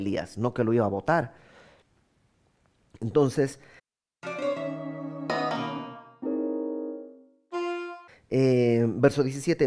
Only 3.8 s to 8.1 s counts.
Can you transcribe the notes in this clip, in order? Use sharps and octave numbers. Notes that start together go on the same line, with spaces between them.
F3 F#4 D5
C4 D4 C5 C#5
D#3 C#4 E5
E3 B3 D#5
B2 A#3 D#4
C4 D#4 E4 G#4 A#4 C#5
F4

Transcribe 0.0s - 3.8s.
Elías, no que lo iba a botar. Entonces,